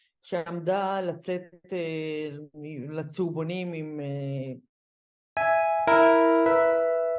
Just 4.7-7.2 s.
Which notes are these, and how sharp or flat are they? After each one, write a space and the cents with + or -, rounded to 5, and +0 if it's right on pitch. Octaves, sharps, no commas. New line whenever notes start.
E5 +0 G#5 +0
E4 +0 A#4 +0
B4 +0 E5 +0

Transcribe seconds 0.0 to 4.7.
שעמדה לצאת אה, לצהובונים עם אה,